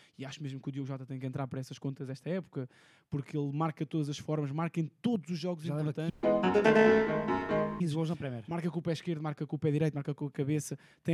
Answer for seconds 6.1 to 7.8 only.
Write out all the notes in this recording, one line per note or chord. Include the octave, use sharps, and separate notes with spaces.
E3 G#3 B3 D#4
F#2 F#3
G#3
D#3 G#3 A3
A3
F#2
D#3 G#3
F#2
D#3 G#3